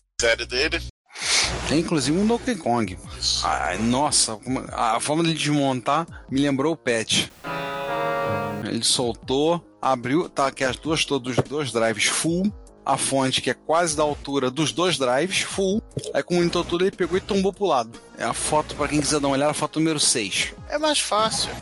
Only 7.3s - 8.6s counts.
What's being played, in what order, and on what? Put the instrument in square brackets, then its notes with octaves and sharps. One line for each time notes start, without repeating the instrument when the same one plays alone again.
[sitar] C#3 E3 G3
[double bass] D#3 [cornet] A#3
[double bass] G#2 D3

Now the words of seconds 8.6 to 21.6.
Ele soltou, abriu, tá aqui as duas, todos os dois drives full. A fonte que é quase da altura dos dois drives, full. Aí com o monitor todo ele pegou e tombou pro lado. É a foto, pra quem quiser dar uma olhada, a foto número 6. É mais fácil.